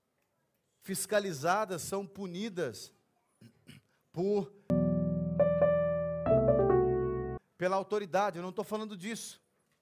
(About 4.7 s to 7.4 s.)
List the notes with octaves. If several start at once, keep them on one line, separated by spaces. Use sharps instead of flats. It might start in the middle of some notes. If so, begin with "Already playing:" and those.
Already playing: E2 B2 F#3 D5
D5
D5
C2 B2 A3 E5
E5
D5
G4
F#4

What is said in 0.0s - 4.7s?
fiscalizadas, são punidas por